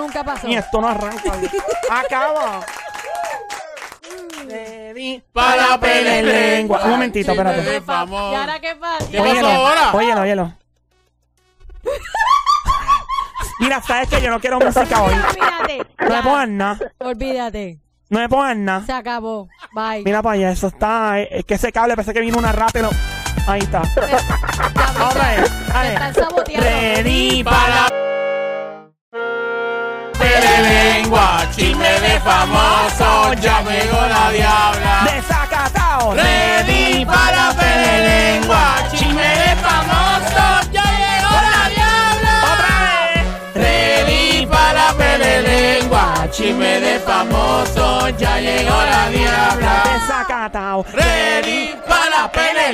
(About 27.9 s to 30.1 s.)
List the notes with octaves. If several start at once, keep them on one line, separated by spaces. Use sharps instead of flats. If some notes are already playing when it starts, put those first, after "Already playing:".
Already playing: D#3 G#3 C#5
C3 F3 A#3 A#4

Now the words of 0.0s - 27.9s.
nunca pasó. Y esto no arranca. Acaba. Ready Para pele lengua. Un momentito, espérate. famoso. ¿Y ahora qué pasa? ¿Qué pasó Óyelo, ahora? óyelo, óyelo. Mira, sabes que yo no quiero música hoy. Olvídate. No me pongan nada. Olvídate. No me pongan nada. Se acabó. Bye. Mira para allá, eso está. Es que ese cable parece que vino una rata y no. Ahí está. Saboteando. Ready Para